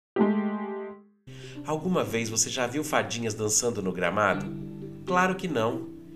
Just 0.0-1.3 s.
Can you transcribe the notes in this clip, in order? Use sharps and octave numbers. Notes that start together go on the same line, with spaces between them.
G#3 A3 G4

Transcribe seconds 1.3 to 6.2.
Alguma vez você já viu fadinhas dançando no gramado? Claro que não,